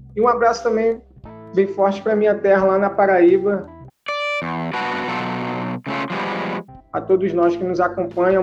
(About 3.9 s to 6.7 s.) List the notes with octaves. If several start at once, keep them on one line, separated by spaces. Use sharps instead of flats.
D5
E2
G2 B3 F#4 B4 A5
B2 F#3 F4 A4
C#3 A3 C#4 F4
F3 G3 G#3 B3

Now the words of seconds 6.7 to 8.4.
A todos nós que nos acompanham,